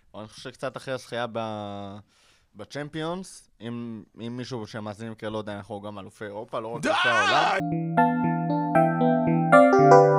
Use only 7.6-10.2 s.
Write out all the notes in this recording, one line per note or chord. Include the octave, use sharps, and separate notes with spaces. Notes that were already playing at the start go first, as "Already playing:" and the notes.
Already playing: E3 D4 F5
E3
B3 F5 A5
E3
D4
E3 E5 G5
B3
E3
C4 D5 F5
G4
D3
G4 B4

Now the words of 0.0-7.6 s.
אני חושב שקצת אחרי הזכייה ב... בצ'מפיונס, אם, אם מישהו שמאזינים כאלה לא יודע, אנחנו גם אלופי אירופה, לא רק אלופי העולם.